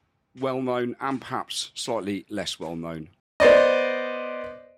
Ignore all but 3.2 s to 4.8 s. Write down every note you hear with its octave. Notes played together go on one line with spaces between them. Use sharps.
B3 C5 D5 D#5